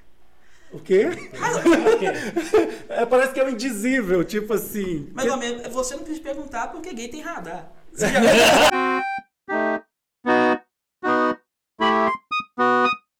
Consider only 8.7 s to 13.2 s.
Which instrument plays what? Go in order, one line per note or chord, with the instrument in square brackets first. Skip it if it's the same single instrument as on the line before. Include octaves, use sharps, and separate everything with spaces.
[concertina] C4 F#4 G5
A3 D#4 G4
B3 D#4 F#4
B3 D#4 F#4
A3 E4 G4 B5
C6
D#6
B3 F#4
D#6